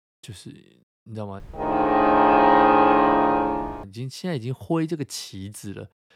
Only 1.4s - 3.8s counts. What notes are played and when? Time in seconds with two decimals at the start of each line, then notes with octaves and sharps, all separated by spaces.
1.56 A2 D#3 F3 D4 D#4 G#4